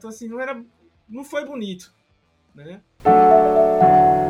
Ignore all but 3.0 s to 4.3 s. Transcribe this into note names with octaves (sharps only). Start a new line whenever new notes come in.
F#3 A3 D4 A4 F#5
E5
D5
E5
E2 D3 F#3 F#5